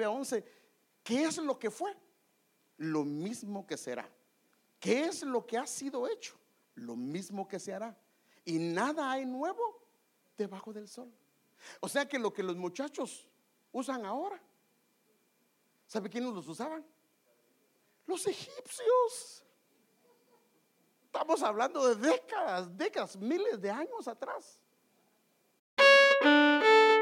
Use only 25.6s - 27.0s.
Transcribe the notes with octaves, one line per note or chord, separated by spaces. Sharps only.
C#5
D4
A4